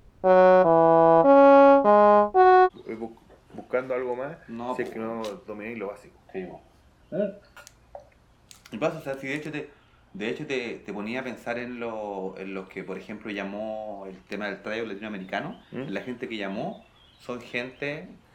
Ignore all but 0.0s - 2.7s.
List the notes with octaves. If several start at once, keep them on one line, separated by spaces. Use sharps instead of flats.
F#3
E3
C#4
G#3
F#4